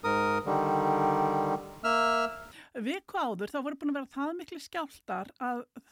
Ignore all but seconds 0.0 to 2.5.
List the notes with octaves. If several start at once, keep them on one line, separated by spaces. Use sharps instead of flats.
G#2 A#4 D#6
D3 D#3 G3
A#3 E5 E6 F6